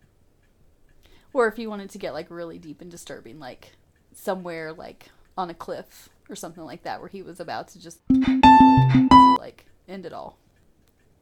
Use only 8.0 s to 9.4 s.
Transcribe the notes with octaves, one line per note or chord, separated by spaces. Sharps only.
C4
C4
C4 A5
C4
C3
C4
C4 B5